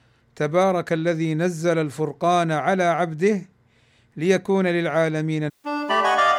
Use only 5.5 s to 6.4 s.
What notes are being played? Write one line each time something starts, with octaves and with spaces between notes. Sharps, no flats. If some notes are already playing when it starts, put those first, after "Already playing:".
D4
A3 G4 D5 B5
D#5 F#5 G#5 C#6
D5 D#5 F5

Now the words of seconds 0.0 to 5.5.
تبارك الذي نزل الفرقان على عبده ليكون للعالمين